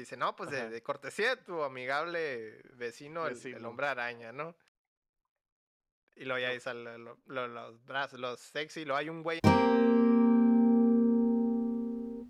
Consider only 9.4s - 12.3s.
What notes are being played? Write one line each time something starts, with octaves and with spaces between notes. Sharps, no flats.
A#3 C4 G4 A#4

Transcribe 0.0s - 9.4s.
y dice, no, pues de, cortesía de tu amigable vecino, el- hombre araña, ¿no? Y luego ya ahí sale lo- lo- los brazos, los sexy, luego hay un güey